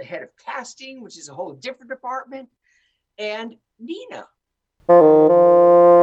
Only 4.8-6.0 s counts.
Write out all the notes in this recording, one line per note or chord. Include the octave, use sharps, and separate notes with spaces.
F3
D#3
F3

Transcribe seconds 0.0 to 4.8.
head of casting, which is a whole different department, and Nina.